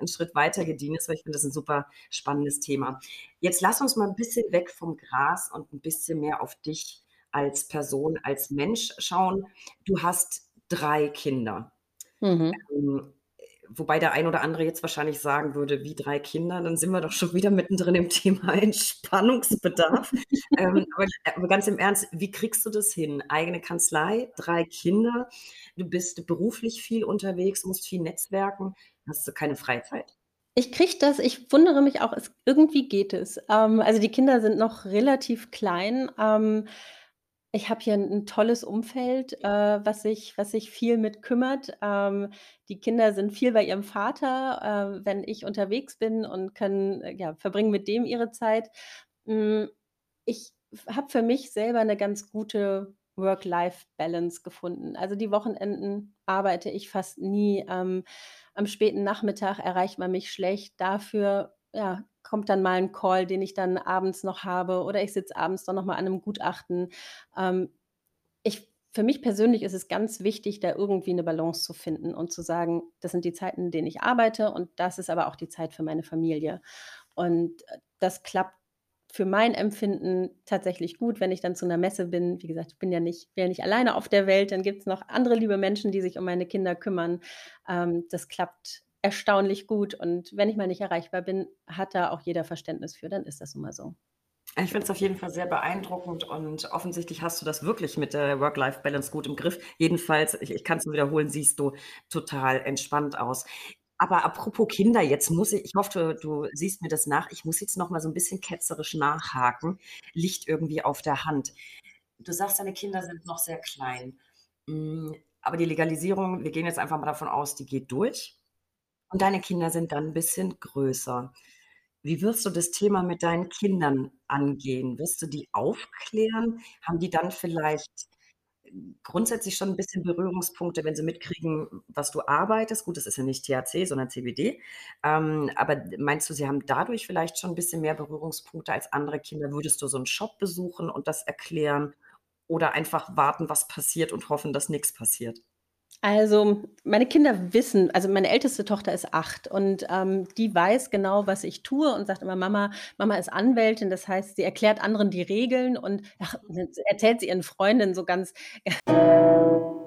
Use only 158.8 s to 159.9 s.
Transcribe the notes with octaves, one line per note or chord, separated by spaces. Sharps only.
C3 E3 F#3 D#4 E4 B4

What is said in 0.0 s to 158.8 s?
Schritt weiter gedient ist, weil ich finde das ein super spannendes Thema. Jetzt lass uns mal ein bisschen weg vom Gras und ein bisschen mehr auf dich als Person, als Mensch schauen. Du hast drei Kinder. Mhm. Ähm, wobei der ein oder andere jetzt wahrscheinlich sagen würde, wie drei Kinder, dann sind wir doch schon wieder mittendrin im Thema Entspannungsbedarf. ähm, aber, aber, ganz im Ernst, wie kriegst du das hin? Eigene Kanzlei, drei Kinder, du bist beruflich viel unterwegs, musst viel netzwerken, hast du keine Freizeit? Ich kriege das, ich wundere mich auch, es, irgendwie geht es. Ähm, also die Kinder sind noch relativ klein. Ähm, ich habe hier ein tolles Umfeld, äh, was sich was sich viel mit kümmert. Ähm, die Kinder sind viel bei ihrem Vater, äh, wenn ich unterwegs bin und können äh, ja, verbringen mit dem ihre Zeit. Hm, ich habe für mich selber eine ganz gute Work-Life-Balance gefunden. Also die Wochenenden arbeite ich fast nie. Ähm, am späten Nachmittag erreicht man mich schlecht. Dafür ja, kommt dann mal ein Call, den ich dann abends noch habe oder ich sitze abends dann noch mal an einem Gutachten. Ähm, ich, für mich persönlich ist es ganz wichtig, da irgendwie eine Balance zu finden und zu sagen, das sind die Zeiten, in denen ich arbeite und das ist aber auch die Zeit für meine Familie. Und das klappt für mein Empfinden tatsächlich gut, wenn ich dann zu einer Messe bin. Wie gesagt, ich bin ja nicht, bin ja nicht alleine auf der Welt, dann gibt es noch andere liebe Menschen, die sich um meine Kinder kümmern. Ähm, das klappt erstaunlich gut. Und wenn ich mal nicht erreichbar bin, hat da auch jeder Verständnis für, dann ist das nun mal so. Ich finde es auf jeden Fall sehr beeindruckend und offensichtlich hast du das wirklich mit der Work-Life-Balance gut im Griff. Jedenfalls, ich, ich kann es nur wiederholen, siehst du total entspannt aus. Aber apropos Kinder, jetzt muss ich, ich hoffe, du, du siehst mir das nach, ich muss jetzt noch mal so ein bisschen ketzerisch nachhaken. Licht irgendwie auf der Hand. Du sagst, deine Kinder sind noch sehr klein. Mm, aber die Legalisierung, wir gehen jetzt einfach mal davon aus, die geht durch und deine Kinder sind dann ein bisschen größer. Wie wirst du das Thema mit deinen Kindern angehen? Wirst du die aufklären? Haben die dann vielleicht grundsätzlich schon ein bisschen Berührungspunkte, wenn sie mitkriegen, was du arbeitest? Gut, das ist ja nicht THC, sondern CBD. Ähm, aber meinst du, sie haben dadurch vielleicht schon ein bisschen mehr Berührungspunkte als andere Kinder? Würdest du so einen Shop besuchen und das erklären? Oder einfach warten, was passiert und hoffen, dass nichts passiert? Also, meine Kinder wissen, also meine älteste Tochter ist acht und ähm, die weiß genau, was ich tue und sagt immer, Mama, Mama ist Anwältin, das heißt, sie erklärt anderen die Regeln und ach, erzählt sie ihren Freundinnen so ganz,